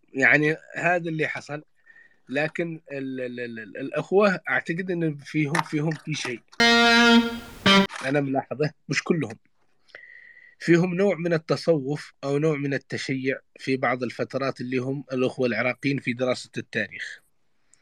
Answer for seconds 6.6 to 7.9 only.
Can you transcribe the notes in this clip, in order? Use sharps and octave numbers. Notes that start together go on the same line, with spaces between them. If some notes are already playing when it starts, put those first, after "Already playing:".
Already playing: A#3
G3